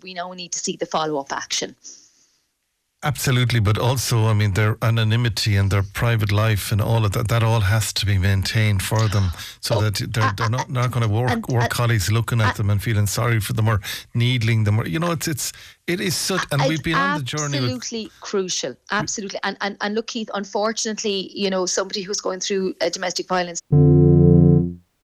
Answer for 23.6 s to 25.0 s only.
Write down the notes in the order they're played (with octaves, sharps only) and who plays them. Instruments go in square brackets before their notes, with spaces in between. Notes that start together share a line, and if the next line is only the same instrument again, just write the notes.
[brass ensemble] F2 [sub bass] D3